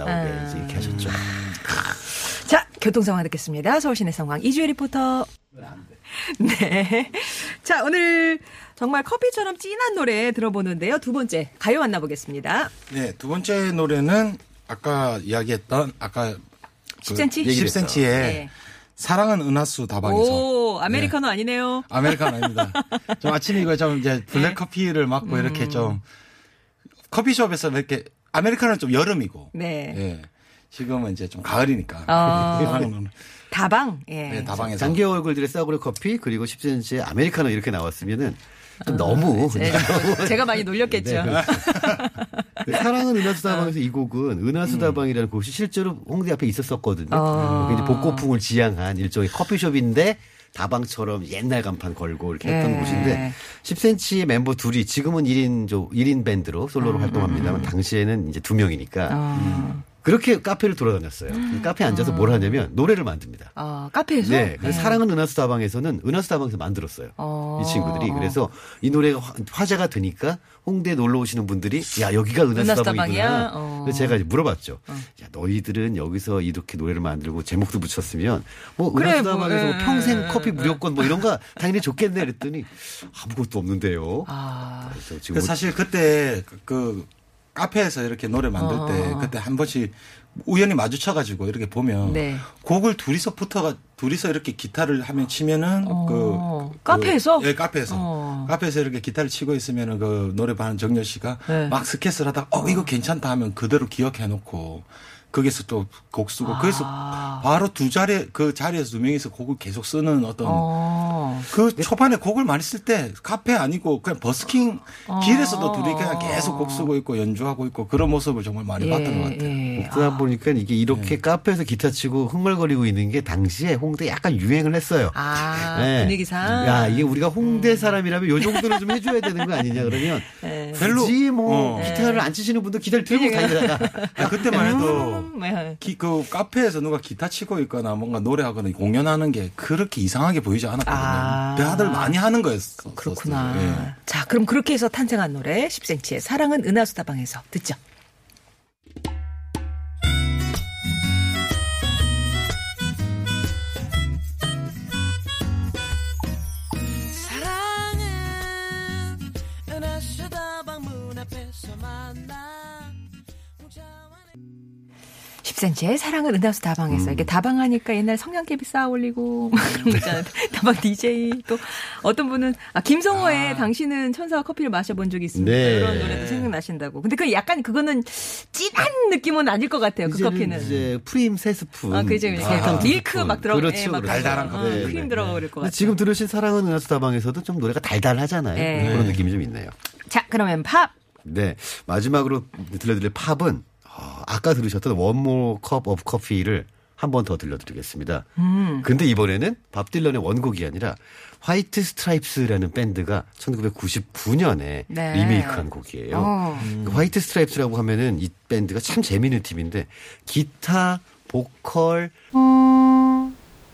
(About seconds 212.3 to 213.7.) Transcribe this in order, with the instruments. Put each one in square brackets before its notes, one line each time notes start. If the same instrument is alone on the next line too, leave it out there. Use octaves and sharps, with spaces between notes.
[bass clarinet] C4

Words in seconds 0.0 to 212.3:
나오게 이제 이렇게 하셨죠. 자, 교통 상황 듣겠습니다. 서울시내 상황 이주혜 리포터. 네. 자, 오늘 정말 커피처럼 진한 노래 들어보는데요. 두 번째 가요 만나보겠습니다. 네, 두 번째 노래는 아까 이야기했던 아까 10cm? 10cm의 네. 사랑은 은하수 다방에서 오, 아메리카노 아니네요. 아메리카노 아닙니다. 좀 아침에 이거 좀 이제 블랙 커피를 맞고 이렇게 좀 커피숍에서 이렇게 아메리카노는 좀 여름이고. 네. 예. 지금은 이제 좀 가을이니까. 어. 다방. 예. 네, 다방에서. 장기 얼굴들의 싸구려 커피 그리고 10cm의 아메리카노 이렇게 나왔으면은 좀 너무 네, 제가 많이 놀렸겠죠. 네. 그 사랑은 은하수다방에서 이 곡은 은하수다방이라는 곳이 실제로 홍대 앞에 있었었거든요. 어. 이제 복고풍을 지향한 일종의 커피숍인데 다방처럼 옛날 간판 걸고 이렇게 했던 네. 곳인데 10cm의 멤버 둘이 지금은 1인 조 1인 밴드로 솔로로 음, 활동합니다만 당시에는 이제 두 명이니까 어, 그렇게 카페를 돌아다녔어요. 카페에 앉아서 뭘 하냐면 노래를 만듭니다. 어, 카페에서? 네. 그래서 사랑은 은하수 다방에서는 은하수 다방에서 만들었어요. 어. 이 친구들이. 그래서 이 노래가 화- 화제가 되니까 홍대에 놀러 오시는 분들이 야, 여기가 은하수 은하수 다방이구나. 다방이야? 어. 그래서 제가 이제 물어봤죠. 야, 너희들은 여기서 이렇게 노래를 만들고 제목도 붙였으면 뭐 그래, 은하수 뭐, 다방에서 뭐 예, 평생 예, 커피 무료권 뭐 이런 거 당연히 좋겠네 그랬더니 아무것도 없는데요. 아, 그래서 지금 그뭐 사실 그때 그, 그 카페에서 이렇게 노래 만들 때 그때 한 번씩 우연히 마주쳐가지고 이렇게 보면 네. 곡을 둘이서 붙어가 둘이서 이렇게 기타를 하면 치면은 어. 그, 그 카페에서? 예 카페에서 어. 카페에서 이렇게 기타를 치고 있으면은 그 노래반 정열 씨가 네. 막 스케스를 하다가 어 이거 괜찮다 하면 그대로 기억해 놓고 거기서 또곡 쓰고 그래서 아. 바로 두 자리 그 자리에서 두 명이서 곡을 계속 쓰는 어떤 어. 그 초반에 곡을 많이 쓸때 카페 아니고 그냥 버스킹 어. 길에서도 둘이 그냥 계속 곡 쓰고 있고 연주하고 있고 그런 모습을 정말 많이 예, 봤던 것 같아요. 예. 듣다 보니까 이게 이렇게 네. 카페에서 기타 치고 흥얼거리고 있는 게 당시에 홍대 약간 유행을 했어요. 아, 네. 분위기상. 음. 야, 이게 우리가 홍대 사람이라면 요 정도는 좀 해줘야 되는 거 아니냐 그러면 네. 별로- 굳이 뭐 어. 기타를 안 치시는 분들 기타를 들고 다니다가 아, 그때만 해도 음, 네. 기- 그 카페에서 누가 기타 치고 있거나 뭔가 노래하거나 공연하는 게 그렇게 이상하게 보이지 않았거든요. 아. 다들 많이 하는 거였어. 그렇구나. 예. 자, 그럼 그렇게 해서 탄생한 노래 10cm의 사랑은 은하수 다방에서 듣죠. 10cm의 사랑은 은하수 다방에서 이게 다방하니까 옛날 성냥개비 쌓아 올리고 그런 거 있잖아요. 다방 DJ 또 어떤 분은 아 김성호의 당신은 천사와 커피를 마셔본 적이 있습니다. 네. 이런 노래도 생각나신다고. 근데 그 약간 그거는 진한 느낌은 아닐 것 같아요. 그 커피는. 이제 프림 세 스푼, 아, 그죠. 이렇게 사탕 두 밀크 스푼. 막 들어가, 그렇죠, 예, 막 그렇죠. 달달한 어, 커피. 크림 들어가 그럴 것 같아요. 지금 들으신 사랑은 은하수 다방에서도 좀 노래가 달달하잖아요. 네. 그런 느낌이 좀 있네요. 자, 그러면 팝. 네. 마지막으로 들려드릴 팝은 어, 아까 들으셨던 One More Cup of Coffee를 한번더 들려드리겠습니다. 음. 근데 이번에는 밥 딜런의 원곡이 아니라 화이트 스트라이프스라는 밴드가 1999년에 네. 리메이크한 곡이에요. 어. 그 화이트 스트라이프스라고 하면은 이 밴드가 참 재미있는 팀인데 기타, 보컬,